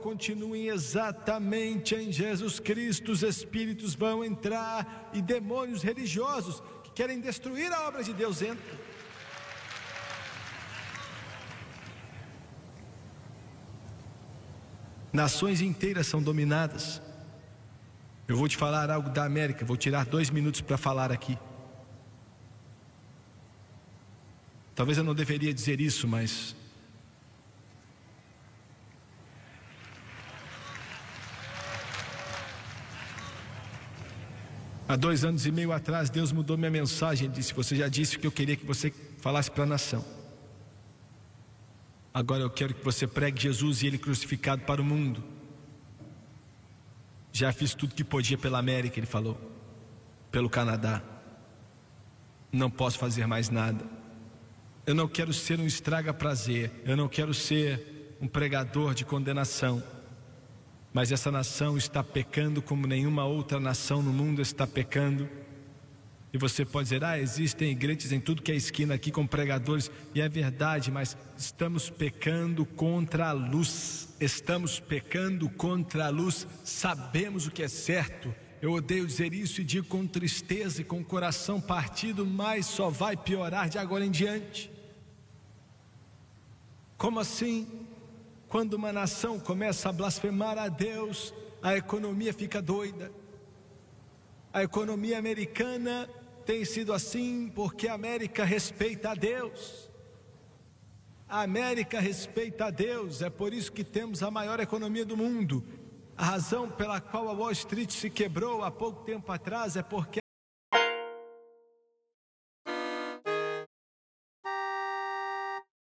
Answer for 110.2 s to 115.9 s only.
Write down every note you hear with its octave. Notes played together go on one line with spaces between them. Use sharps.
A#4 F5 F#5 G#5 A#5 C6
B3 D4 D#4 F4
D#3 G#4
G4 A#5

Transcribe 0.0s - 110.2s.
continuem exatamente em Jesus Cristo, os espíritos vão entrar e demônios religiosos que querem destruir a obra de Deus entram. Nações inteiras são dominadas. Eu vou te falar algo da América, vou tirar dois minutos para falar aqui. Talvez eu não deveria dizer isso, mas. Há dois anos e meio atrás, Deus mudou minha mensagem. Disse: Você já disse o que eu queria que você falasse para a nação. Agora eu quero que você pregue Jesus e Ele crucificado para o mundo. Já fiz tudo que podia pela América, Ele falou, pelo Canadá. Não posso fazer mais nada. Eu não quero ser um estraga-prazer, eu não quero ser um pregador de condenação. Mas essa nação está pecando como nenhuma outra nação no mundo está pecando. E você pode dizer: ah, existem igrejas em tudo que é esquina aqui com pregadores, e é verdade, mas estamos pecando contra a luz, estamos pecando contra a luz, sabemos o que é certo. Eu odeio dizer isso e digo com tristeza e com o coração partido, mas só vai piorar de agora em diante. Como assim? Quando uma nação começa a blasfemar a Deus, a economia fica doida. A economia americana tem sido assim porque a América respeita a Deus. A América respeita a Deus, é por isso que temos a maior economia do mundo. A razão pela qual a Wall Street se quebrou há pouco tempo atrás é porque